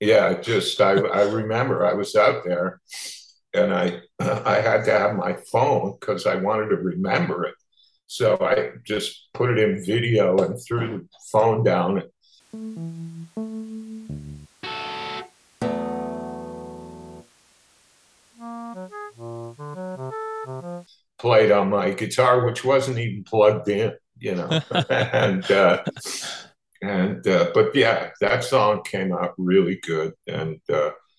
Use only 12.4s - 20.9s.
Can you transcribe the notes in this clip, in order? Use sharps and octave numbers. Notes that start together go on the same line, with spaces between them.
A3
E3
A3
D2
F#4 A4
E2 F#3 A3 B3 E5
A#3
F#3
G#4
A#2
D3
F#3
C3
A4
C3
F3